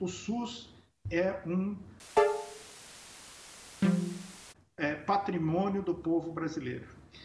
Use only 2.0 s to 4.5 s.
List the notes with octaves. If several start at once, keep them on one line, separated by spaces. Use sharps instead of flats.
G#4 A4 D5 F5 A5
F3 G3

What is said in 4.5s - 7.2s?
é, patrimônio do povo brasileiro